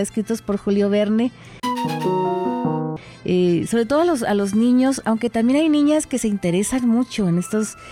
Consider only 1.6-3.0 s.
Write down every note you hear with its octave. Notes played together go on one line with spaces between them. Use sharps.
B3 B5
A#5
D#3 G#5
F#3 A#5
F4
B3
D#3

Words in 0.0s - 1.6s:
Escritos por Julio Verne.